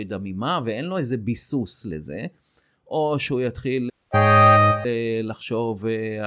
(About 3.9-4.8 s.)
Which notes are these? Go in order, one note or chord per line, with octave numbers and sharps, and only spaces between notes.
G#2 G#4 C#5 D#5 G5